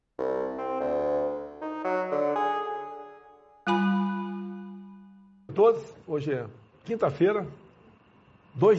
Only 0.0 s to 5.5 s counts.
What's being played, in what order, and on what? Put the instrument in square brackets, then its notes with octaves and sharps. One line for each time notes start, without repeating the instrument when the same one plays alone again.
[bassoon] C2
C4
D2
D#4
F#3
D3
G#4
[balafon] G3 F4 G#5 B5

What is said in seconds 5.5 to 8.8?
a todos. Hoje é quinta-feira, 2